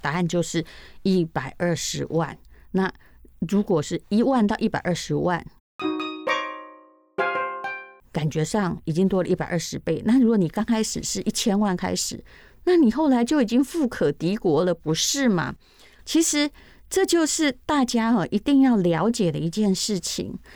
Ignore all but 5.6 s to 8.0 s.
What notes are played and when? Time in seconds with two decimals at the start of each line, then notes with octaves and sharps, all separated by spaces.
5.79 D#4 F#4 D#6
6.00 D#6
6.27 C5 C#5 D#5 A#5 C#6 D6
7.18 G4 C5 F5 G#5
7.35 C5
7.64 G5